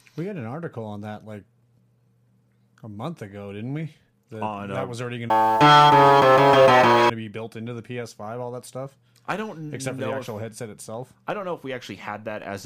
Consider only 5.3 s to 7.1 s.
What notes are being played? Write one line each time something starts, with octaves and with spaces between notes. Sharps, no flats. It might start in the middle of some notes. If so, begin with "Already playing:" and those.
Already playing: A2
D3
C#3
C3
C#3
C3
B2
A#2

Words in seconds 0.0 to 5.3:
We had an article on that like a month ago, didn't we? That, On, uh, that was already going